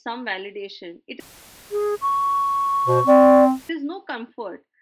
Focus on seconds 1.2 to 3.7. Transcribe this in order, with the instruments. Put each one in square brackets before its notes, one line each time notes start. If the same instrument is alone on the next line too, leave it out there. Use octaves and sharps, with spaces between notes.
[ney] G#4
C#6
[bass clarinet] B2 [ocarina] C5
[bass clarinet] C4 [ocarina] D5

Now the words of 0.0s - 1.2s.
some validation, it